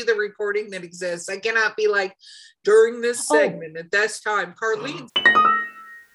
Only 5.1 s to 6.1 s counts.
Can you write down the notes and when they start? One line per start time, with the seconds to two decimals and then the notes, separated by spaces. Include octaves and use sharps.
5.16 F#7
5.26 A#6
5.35 D#6
5.45 E6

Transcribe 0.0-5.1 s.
the recording that exists. I cannot be like during this Oh. segment at this time." Carlene mm.